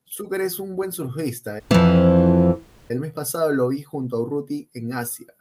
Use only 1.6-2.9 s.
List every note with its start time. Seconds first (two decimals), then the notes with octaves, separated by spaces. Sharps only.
1.71 F2 E3 F3